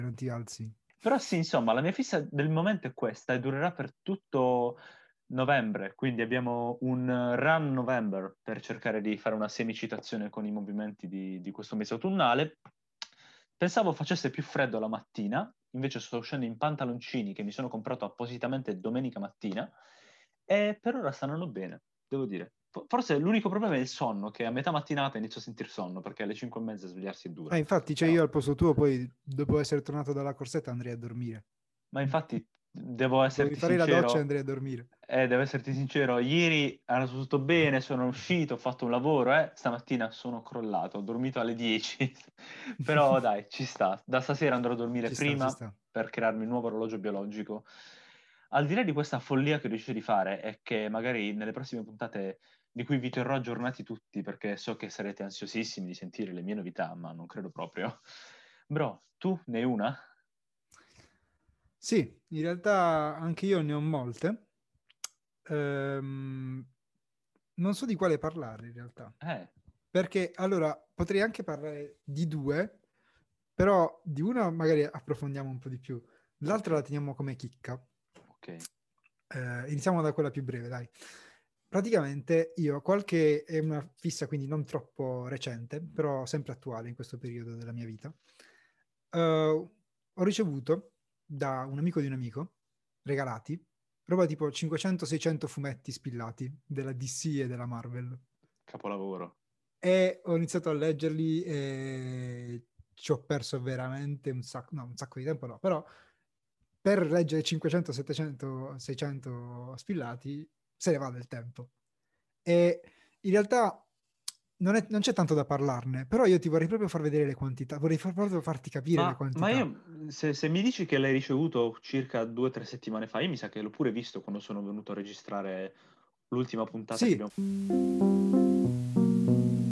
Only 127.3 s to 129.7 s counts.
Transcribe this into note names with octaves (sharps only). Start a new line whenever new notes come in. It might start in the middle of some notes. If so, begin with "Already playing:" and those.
G3
C4 F4
G3
C4 F4
B2
F#3 A#3
B2